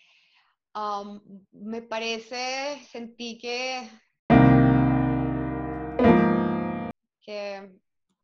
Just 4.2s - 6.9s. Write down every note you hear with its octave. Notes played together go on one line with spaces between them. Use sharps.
C2 C3 D#3 A#3
B3
G#2 F3 A#3